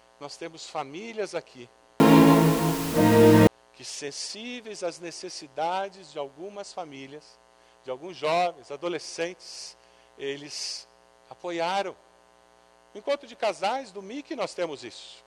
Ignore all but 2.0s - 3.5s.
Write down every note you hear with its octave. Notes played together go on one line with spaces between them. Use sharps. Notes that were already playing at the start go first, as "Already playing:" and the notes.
Already playing: E3 A3 C#4 F4 A#4
A2 F3 A#3 D#4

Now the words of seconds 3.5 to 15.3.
que sensíveis às necessidades de algumas famílias, de alguns jovens, adolescentes, eles apoiaram. Encontro de casais do MIC nós temos isso.